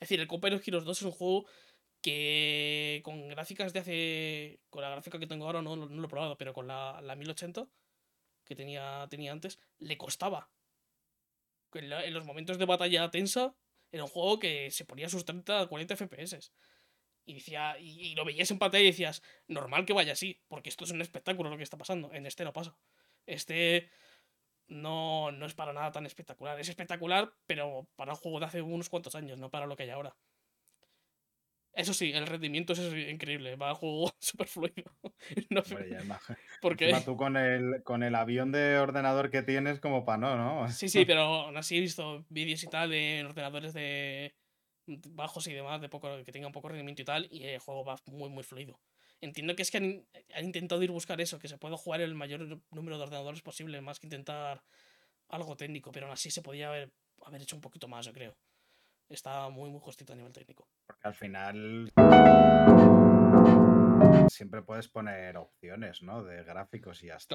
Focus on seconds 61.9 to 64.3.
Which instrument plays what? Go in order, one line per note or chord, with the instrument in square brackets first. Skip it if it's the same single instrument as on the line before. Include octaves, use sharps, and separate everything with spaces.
[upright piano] D#2 D#3 G#3 B3 E5
F#5
E5
A#1 G#2 F#3 B3
A#1 G#2 F#3 B3
D#2 C#3 F#3 D#5